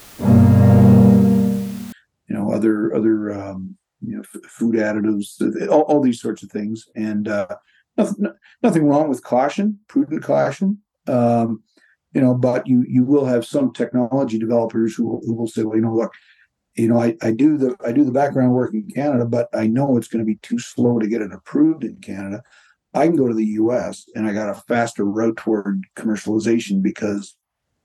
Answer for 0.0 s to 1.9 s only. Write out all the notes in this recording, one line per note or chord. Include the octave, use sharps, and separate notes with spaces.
G2 B2 A#3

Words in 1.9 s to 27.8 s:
you know other other um, you know f- food additives, all, all, these sorts of things, and uh, nothing, nothing wrong with caution, prudent caution. Um, you know, but you you will have some technology developers who, who will say, well, you know, look, you know, I, I do the I do the background work in Canada, but I know it's going to be too slow to get it approved in Canada. I can go to the US and I got a faster route toward commercialization because